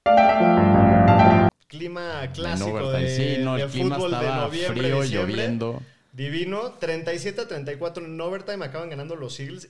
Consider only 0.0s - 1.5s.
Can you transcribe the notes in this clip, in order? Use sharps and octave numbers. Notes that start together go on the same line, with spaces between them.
A3 D5 F5
E5 G5
A3
E5 G5
F3
G2
A1
F3
A1 F5 A5
E5 G5
F3
E5 G5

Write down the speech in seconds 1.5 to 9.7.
Clima clásico de, Sí, no, el de clima fútbol de estaba noviembre, frío, diciembre. lloviendo. Divino. 37 a 34 en overtime acaban ganando los Eagles.